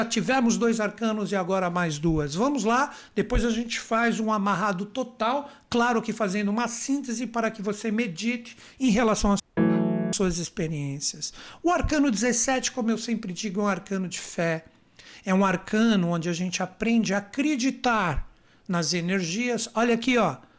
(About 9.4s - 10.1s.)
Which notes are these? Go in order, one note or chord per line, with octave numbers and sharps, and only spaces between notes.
E3 F#3 A3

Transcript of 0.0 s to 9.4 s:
tivemos dois arcanos e agora mais duas? Vamos lá, depois a gente faz um amarrado total, claro que fazendo uma síntese para que você medite em relação às